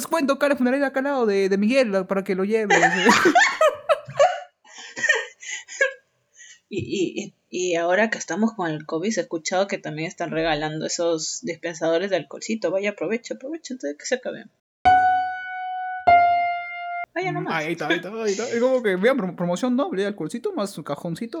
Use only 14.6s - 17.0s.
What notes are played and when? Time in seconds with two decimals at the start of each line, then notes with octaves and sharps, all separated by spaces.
14.85 F#5
16.07 F5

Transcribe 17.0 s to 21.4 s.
Vaya nomás. Ahí está, ahí está, ahí está. Es como que vean prom- promoción doble, alcoholcito más un cajoncito